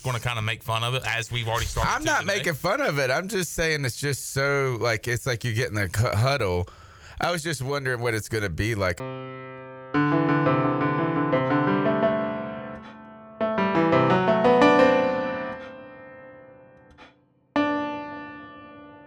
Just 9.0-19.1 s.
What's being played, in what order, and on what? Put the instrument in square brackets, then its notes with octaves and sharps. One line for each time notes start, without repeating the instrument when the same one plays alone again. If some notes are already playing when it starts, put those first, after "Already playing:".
Already playing: [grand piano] C3
D3
E3
D3
C3
D3
D3
E3
D3
C3
D3
G3
A3
A3
A3
G3
E3
C3
F#3
A3
B3
D4
C4
D4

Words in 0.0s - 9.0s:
going to kind of make fun of it, as we've already started. I'm not today. making fun of it. I'm just saying it's just so like it's like you get in a huddle. I was just wondering what it's gonna be like.